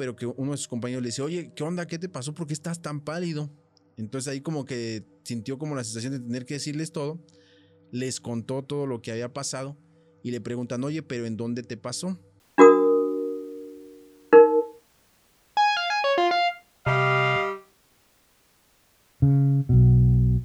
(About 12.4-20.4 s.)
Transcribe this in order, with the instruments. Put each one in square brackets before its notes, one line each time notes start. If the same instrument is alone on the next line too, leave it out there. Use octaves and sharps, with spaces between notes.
[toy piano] D4 F#4 A#4 D#6
D#4 A#4
[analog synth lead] G#5
F5
G#5
C#5
F4
F5
[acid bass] C3 [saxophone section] G3 G4 D#5 [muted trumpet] F5
[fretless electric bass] C#3
B1 B2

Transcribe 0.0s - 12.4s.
Pero que uno de sus compañeros le dice, oye, ¿qué onda? ¿Qué te pasó? ¿Por qué estás tan pálido? Entonces ahí como que sintió como la sensación de tener que decirles todo. Les contó todo lo que había pasado y le preguntan, oye, pero ¿en dónde te pasó?